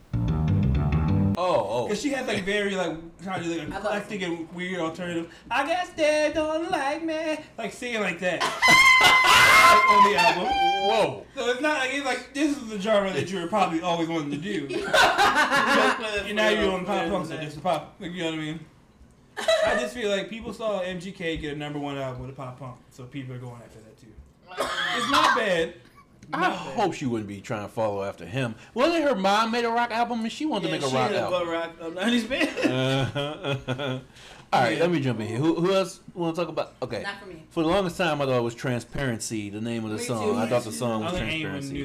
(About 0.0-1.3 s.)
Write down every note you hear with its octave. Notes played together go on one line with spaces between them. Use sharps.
A#1
D#2
G2
C2
D2
D#2
G2